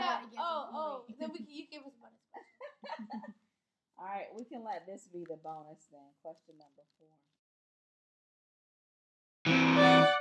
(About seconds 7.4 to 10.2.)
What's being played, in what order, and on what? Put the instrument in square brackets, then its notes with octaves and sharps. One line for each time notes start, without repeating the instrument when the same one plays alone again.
[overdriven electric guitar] E3 C4
[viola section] D5 F#5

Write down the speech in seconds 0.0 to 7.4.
Yeah. Nobody gets a Oh, oh. Then we can, you give us bonus question. All right, we can let this be the bonus then. Question number four.